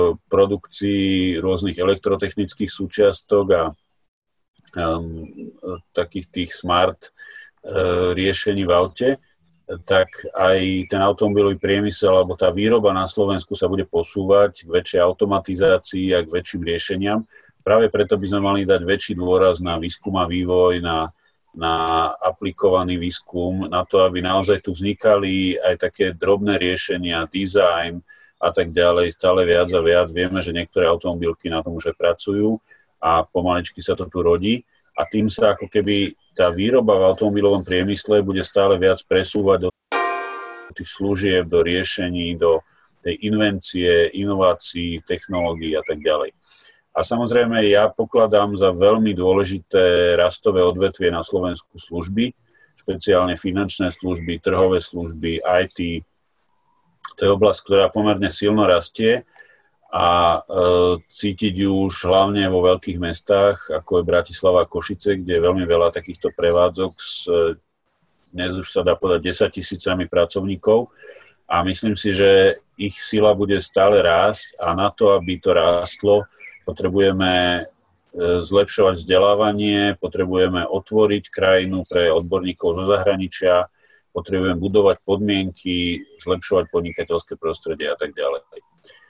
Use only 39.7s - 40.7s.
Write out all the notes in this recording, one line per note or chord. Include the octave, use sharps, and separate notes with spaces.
F4 G4 A#4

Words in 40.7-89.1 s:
tých služieb, do riešení, do tej invencie, inovácií, technológií a tak ďalej. A samozrejme ja pokladám za veľmi dôležité rastové odvetvie na Slovensku služby, špeciálne finančné služby, trhové služby, IT. To je oblasť, ktorá pomerne silno rastie a e, cítiť ju už hlavne vo veľkých mestách, ako je Bratislava a Košice, kde je veľmi veľa takýchto prevádzok s, dnes už sa dá povedať, 10 tisícami pracovníkov a myslím si, že ich sila bude stále rásť a na to, aby to rástlo, potrebujeme e, zlepšovať vzdelávanie, potrebujeme otvoriť krajinu pre odborníkov zo zahraničia, potrebujeme budovať podmienky, zlepšovať podnikateľské prostredie a tak ďalej.